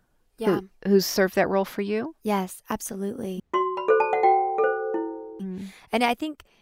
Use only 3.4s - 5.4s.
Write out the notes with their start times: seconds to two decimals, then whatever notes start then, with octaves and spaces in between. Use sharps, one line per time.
3.54 F#4 C6
3.77 B5
3.88 A4 C5
4.00 A5
4.13 F#5
4.23 F#4 G5
4.58 A4
4.64 C5
4.94 E4